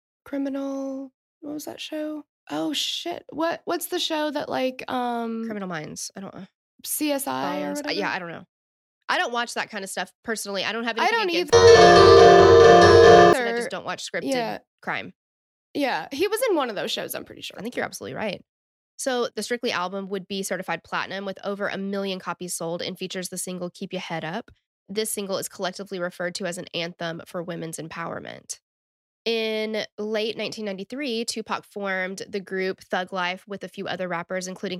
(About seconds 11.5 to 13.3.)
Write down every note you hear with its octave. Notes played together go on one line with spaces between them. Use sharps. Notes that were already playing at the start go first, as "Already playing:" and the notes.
F#2 A#4
A4
D3 F3
G#4
F#2 G4
D3 F3
F#2
D3 F3
F#2 G#4
D3 F3